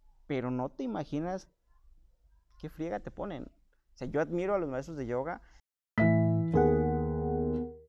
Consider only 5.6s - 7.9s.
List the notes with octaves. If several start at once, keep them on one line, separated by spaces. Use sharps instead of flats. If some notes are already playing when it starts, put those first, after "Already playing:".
A2 E3 E5 B6
D#2 B3 G#4 F#5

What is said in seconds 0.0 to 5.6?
pero no te imaginas qué friega te ponen. O sea, yo admiro a los maestros de yoga,